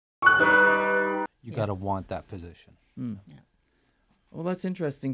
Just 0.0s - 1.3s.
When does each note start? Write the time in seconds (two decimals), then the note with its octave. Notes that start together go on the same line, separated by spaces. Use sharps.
0.22 C#6 F#6
0.39 G3 D#4 B4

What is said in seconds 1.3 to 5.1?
You Yeah. got to want that position. Yeah. Well, that's interesting.